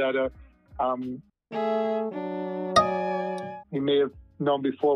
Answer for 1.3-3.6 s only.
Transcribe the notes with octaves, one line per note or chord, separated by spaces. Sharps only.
A3 G#4 E5
F#3 D4
D5 D#5 G#5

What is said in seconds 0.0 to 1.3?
that. Uh, um,